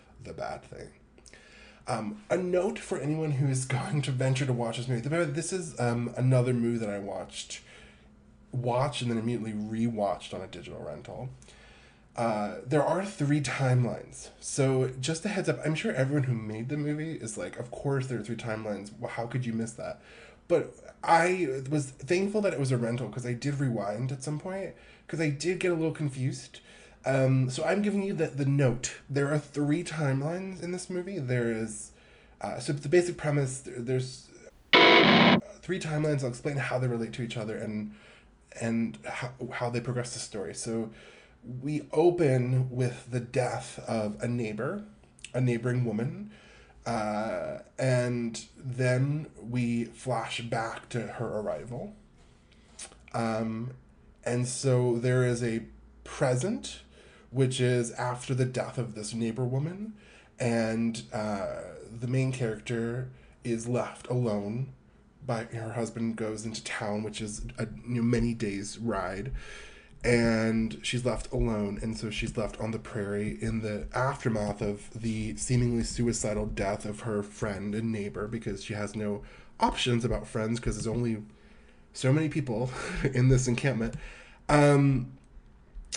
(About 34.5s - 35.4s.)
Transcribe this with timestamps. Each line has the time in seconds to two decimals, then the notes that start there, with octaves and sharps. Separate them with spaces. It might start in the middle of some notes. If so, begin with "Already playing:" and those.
34.74 E4 F4 G4 A4 B4
35.03 E2 G2 A#2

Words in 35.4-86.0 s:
three timelines. I'll explain how they relate to each other and and how, how they progress the story. So we open with the death of a neighbor, a neighboring woman uh, and then we flash back to her arrival. Um, and so there is a present, which is after the death of this neighbor woman, and uh, the main character is left alone. By her husband goes into town, which is a you know, many days ride, and she's left alone and so she's left on the prairie in the aftermath of the seemingly suicidal death of her friend and neighbor because she has no options about friends because there's only so many people in this encampment um